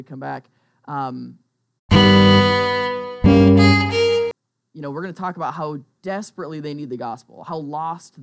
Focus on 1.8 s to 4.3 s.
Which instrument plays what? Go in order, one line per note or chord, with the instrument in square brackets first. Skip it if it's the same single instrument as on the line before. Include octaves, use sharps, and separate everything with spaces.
[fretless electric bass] G2 D#3 G3 [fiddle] B3
[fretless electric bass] G2 G3 C#4 [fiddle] A#3
[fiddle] G#4
A#4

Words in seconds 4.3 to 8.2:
you know, we're going to talk about how desperately they need the gospel, how lost